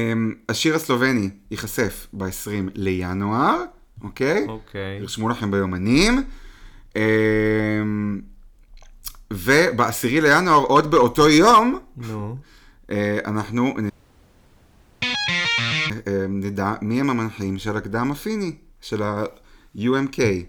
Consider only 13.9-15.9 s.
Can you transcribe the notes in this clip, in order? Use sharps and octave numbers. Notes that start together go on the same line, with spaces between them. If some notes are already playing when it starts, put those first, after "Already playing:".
B3
G#5
F3
A#4
A#2
D#3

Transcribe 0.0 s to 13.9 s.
השיר הסלובני ייחשף ב-20 לינואר, אוקיי? אוקיי. תרשמו לכם ביומנים. אמ, ובעשירי לינואר, עוד באותו יום, נו. אה, אנחנו